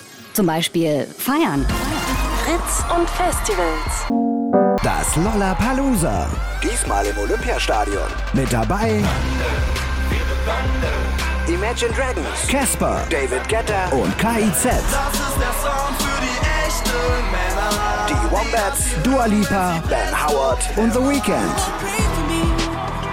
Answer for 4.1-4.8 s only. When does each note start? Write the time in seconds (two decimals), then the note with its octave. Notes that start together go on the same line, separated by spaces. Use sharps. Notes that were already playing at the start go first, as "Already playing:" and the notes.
Already playing: A#3 C#4
4.53 G3 B3